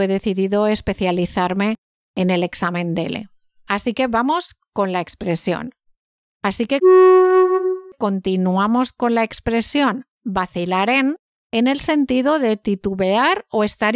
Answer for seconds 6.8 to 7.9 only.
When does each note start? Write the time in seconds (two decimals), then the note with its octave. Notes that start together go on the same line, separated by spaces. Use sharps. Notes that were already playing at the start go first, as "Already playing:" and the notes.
6.82 F#4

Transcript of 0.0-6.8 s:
he decidido especializarme en el examen DELE. Así que vamos con la expresión. Así que